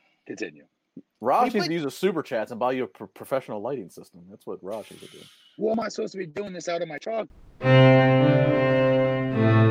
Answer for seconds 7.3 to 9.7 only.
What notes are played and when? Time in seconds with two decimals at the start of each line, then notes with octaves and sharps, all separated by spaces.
7.62 C3 C4
8.19 D3 D4
8.48 C3 C4
9.33 A2 A3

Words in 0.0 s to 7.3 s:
Continue. Raj You needs to use a super chats and buy you a pro- professional lighting system. That's what Raj needs to do. Well, am I supposed to be doing this out of my truck?